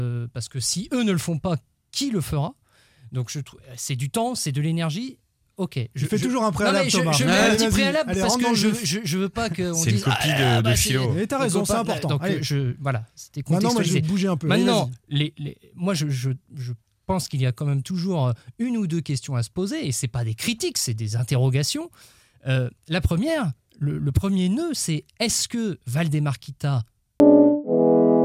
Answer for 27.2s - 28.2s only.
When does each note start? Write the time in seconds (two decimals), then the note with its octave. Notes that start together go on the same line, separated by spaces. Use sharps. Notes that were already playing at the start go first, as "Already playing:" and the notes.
Already playing: B2 G#3 C#4 D4
27.67 E3 G#3 B3